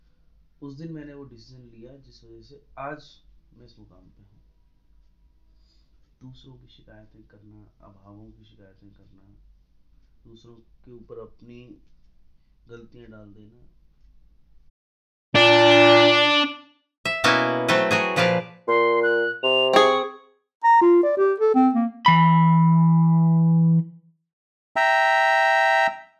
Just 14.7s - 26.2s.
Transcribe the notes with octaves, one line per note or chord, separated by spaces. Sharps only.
A#2 D4
E5
B2 A#3 B3 C#4 E4 F#4
F#3 A3 C4 A4 B4
F#3 F#4 G#4
A#2 F3 B4 D5 F5
A#2 C6
F#6
C3 F7
C4 G#4 C#6
A#5
F4
D5
G4
A4
C4
A#3
E3 B5
E5 G5 A#5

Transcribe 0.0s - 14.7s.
उस दिन मैंने वो डिसीज़न लिया जिस वजह से आज मैं इस मुकाम पे हूँ। दूसरों की शिकायतें करना, अभावों की शिकायतें करना, दूसरों के ऊपर अपनी गलतियाँ डाल देना,